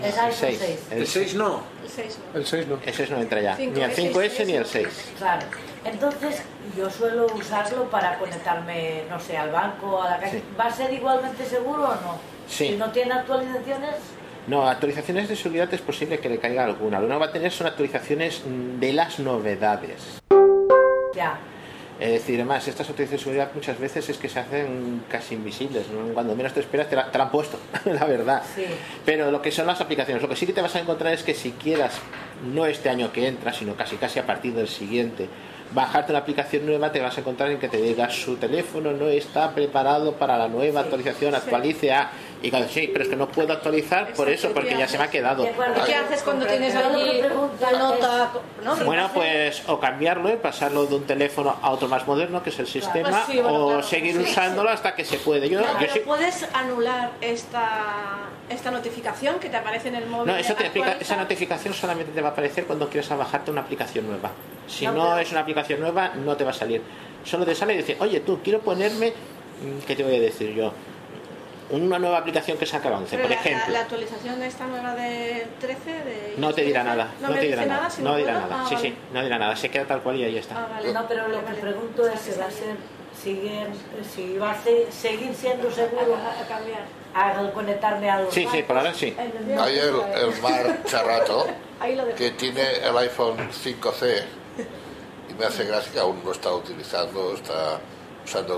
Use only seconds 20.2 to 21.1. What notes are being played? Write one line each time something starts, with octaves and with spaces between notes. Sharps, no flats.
G4
C5